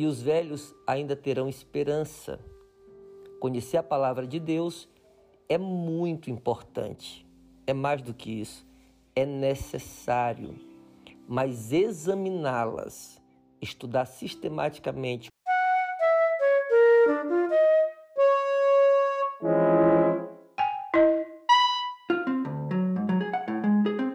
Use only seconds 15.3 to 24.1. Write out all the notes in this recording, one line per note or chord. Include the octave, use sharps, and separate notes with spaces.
F#5
E5
C#5
A#4
D4
F4
D#5
C#5
E3 F3 G#3 C4 C#4 E4
G5 G#5
E4 D#5
B5
F4
C4
D2
F#3
G#2
F#3
G#4
F#5
A2
G#3
G#4
C4